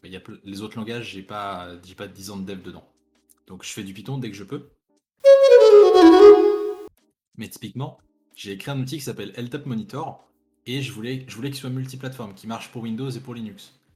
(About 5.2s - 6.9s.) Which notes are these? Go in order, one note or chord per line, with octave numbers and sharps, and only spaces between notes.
C#5
C#5
B4
A4
G#4
F#4
F#4
E4
F#4
G#4